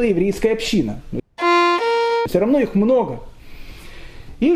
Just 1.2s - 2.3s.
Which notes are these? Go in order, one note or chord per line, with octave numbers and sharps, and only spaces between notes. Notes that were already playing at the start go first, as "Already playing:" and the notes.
F4
A#4